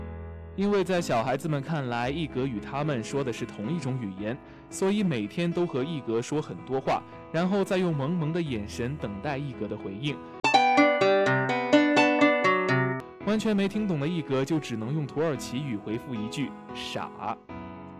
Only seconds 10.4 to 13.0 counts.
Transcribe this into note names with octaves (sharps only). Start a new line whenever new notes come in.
A5
B3 G5
D4
G3
C3
B3
D4
B3 A5
D4
F#3
C3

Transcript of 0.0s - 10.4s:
因为在小孩子们看来，一格与他们说的是同一种语言，所以每天都和一格说很多话，然后再用萌萌的眼神等待一格的回应。